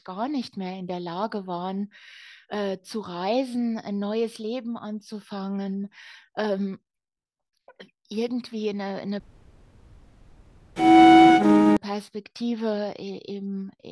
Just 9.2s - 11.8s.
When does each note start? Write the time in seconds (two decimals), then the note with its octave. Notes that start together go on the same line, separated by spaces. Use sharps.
10.81 E4 F#5
11.42 G#3 D#4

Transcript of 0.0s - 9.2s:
gar nicht mehr in der Lage waren, äh, zu reisen, ein neues Leben anzufangen, ähm, irgendwie eine, eine